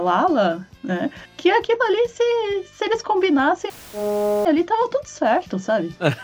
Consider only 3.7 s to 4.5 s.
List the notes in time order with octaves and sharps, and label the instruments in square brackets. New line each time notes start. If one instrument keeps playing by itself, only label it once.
[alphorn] G#3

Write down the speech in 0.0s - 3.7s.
Lala, né? Que aquilo ali, se, se eles combinassem